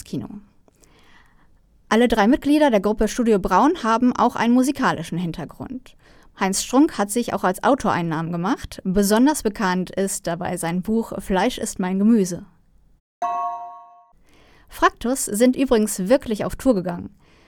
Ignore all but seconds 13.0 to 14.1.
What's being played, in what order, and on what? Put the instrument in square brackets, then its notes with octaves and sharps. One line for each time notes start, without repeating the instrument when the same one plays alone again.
[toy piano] F5 A#5 C#6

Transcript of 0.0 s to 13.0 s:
Kino. Alle drei Mitglieder der Gruppe Studio Braun haben auch einen musikalischen Hintergrund. Heinz Strunk hat sich auch als Autor einen Namen gemacht. Besonders bekannt ist dabei sein Buch Fleisch ist mein Gemüse.